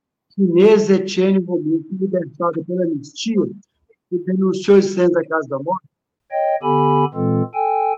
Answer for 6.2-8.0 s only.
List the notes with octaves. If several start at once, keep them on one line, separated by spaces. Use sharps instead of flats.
C#5 D#5 G5
D3 B3 G4 A4 G#5 B5
A#2 E3 G#3 C4 F4 A4
A4 G5 G#5